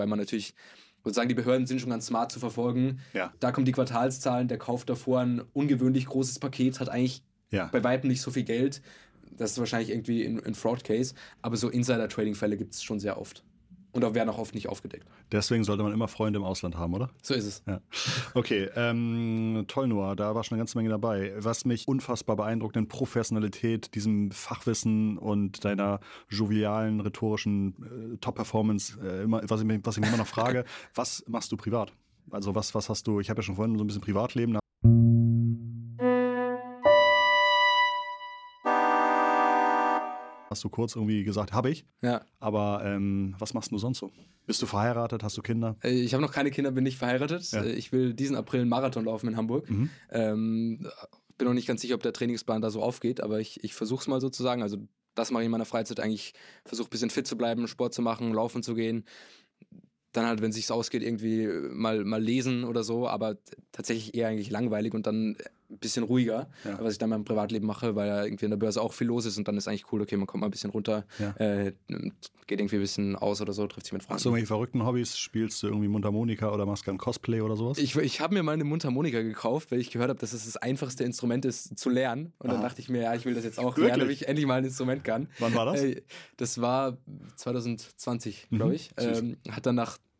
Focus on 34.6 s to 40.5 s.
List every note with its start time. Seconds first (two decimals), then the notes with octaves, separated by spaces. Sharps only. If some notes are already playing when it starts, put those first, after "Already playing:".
34.84 A#2
36.01 B3
36.85 D5 B5
38.65 B3 D4 D#4 G4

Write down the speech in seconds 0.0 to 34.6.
weil man natürlich sozusagen die Behörden sind schon ganz smart zu verfolgen. Ja. Da kommen die Quartalszahlen, der kauft davor ein ungewöhnlich großes Paket, hat eigentlich Ja. bei weitem nicht so viel Geld. Das ist wahrscheinlich irgendwie ein, ein Fraud-Case, aber so Insider-Trading-Fälle gibt es schon sehr oft. Und auch werden auch oft nicht aufgedeckt. Deswegen sollte man immer Freunde im Ausland haben, oder? So ist es. Ja. Okay, ähm, toll, Noah, da war schon eine ganze Menge dabei. Was mich unfassbar beeindruckt in Professionalität, diesem Fachwissen und deiner jovialen, rhetorischen äh, Top-Performance, äh, immer, was, ich, was ich mich immer noch frage, was machst du privat? Also was, was hast du, ich habe ja schon vorhin so ein bisschen Privatleben, da